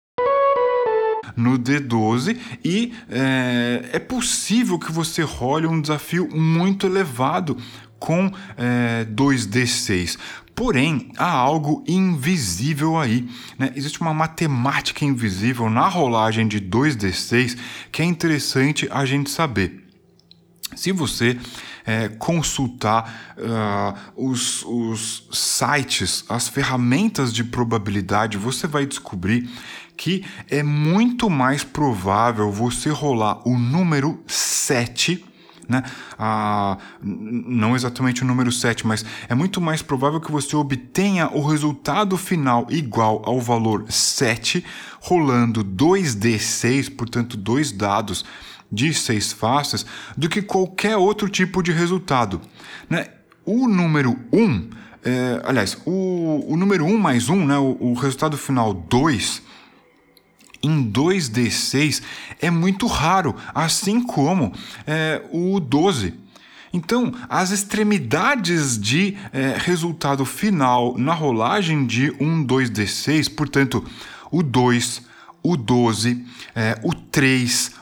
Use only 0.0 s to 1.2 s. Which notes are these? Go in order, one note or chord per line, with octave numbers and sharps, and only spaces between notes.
B4
C#5
B4
A4